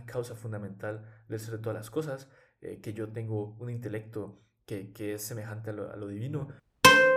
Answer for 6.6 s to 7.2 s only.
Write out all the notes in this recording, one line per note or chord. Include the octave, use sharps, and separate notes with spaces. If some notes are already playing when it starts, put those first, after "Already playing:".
C5